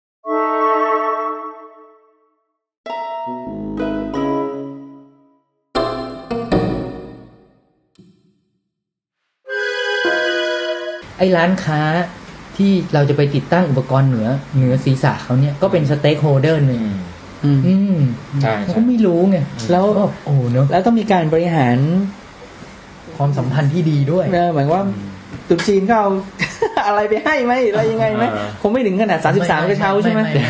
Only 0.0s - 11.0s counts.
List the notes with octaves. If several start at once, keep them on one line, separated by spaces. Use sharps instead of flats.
D#4 A4 E5 C#6
E5 A#5
B2
G#1
D#4 B4 E5
C#3 E4 D#5 B5
C4 E4 F4 G#4 C5 D5
A#3
C2 F2 G#2 D#3 F#3
G#4 B4 C5 F#6 G#6
F4 D#5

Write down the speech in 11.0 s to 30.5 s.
ไอ้ร้านค้า ที่เราจะไปติดตั้งอุปกรณ์เหนือเหนือศีรษะเขาเนี่ยก็เป็น stakeholder หนึ่ง อืมอืมอืมใช่เขาใช่ก็ไม่รู้ไงแล้วก็โอ้เนอะแล้วต้องมีการบริหารความสัมพันธ์ที่ดีด้วยเออหมายว่าตุ๊จีนก็เอาอะไรไปให้ไหมอะไรยังไงไหมคงไม่ถึงขนาดสามสิบสามกระเช้าใช่ไหมไม่